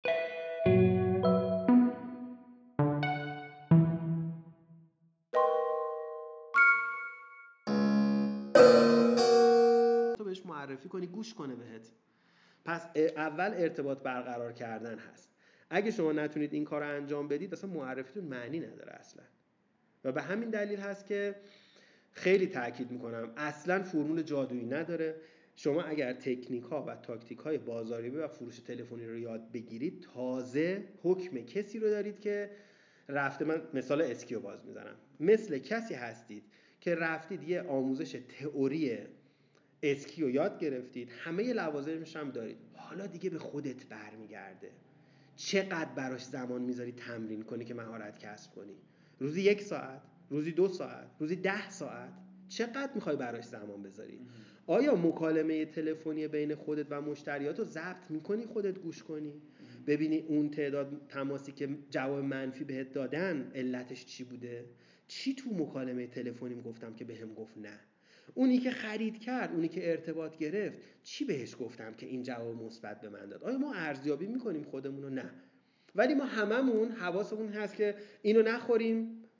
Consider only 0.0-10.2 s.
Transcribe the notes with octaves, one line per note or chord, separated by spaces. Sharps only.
B4 E5
G2 A#2 F#3 F#4
B4 E5
B3
D3
F#5
E3
A#4 B4 D#5 G5 C6 C#6
C#6 F6 C#7
C#2
A#2 D3 B4 C#5 D#5
A#3 F#4